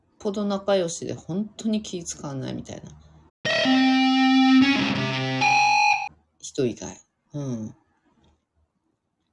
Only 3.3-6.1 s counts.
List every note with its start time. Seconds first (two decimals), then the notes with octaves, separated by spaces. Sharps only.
3.46 D#5 E5
3.65 C4
4.62 C#4
4.76 C2 G#3
4.95 C3
5.41 G5 G#5